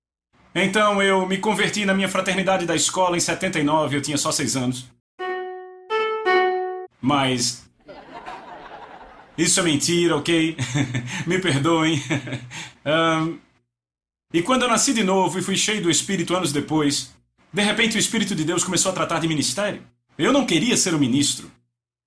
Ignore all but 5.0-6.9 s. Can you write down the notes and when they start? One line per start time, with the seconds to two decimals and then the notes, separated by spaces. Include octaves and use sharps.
5.19 F#4
5.90 A4
6.26 F#4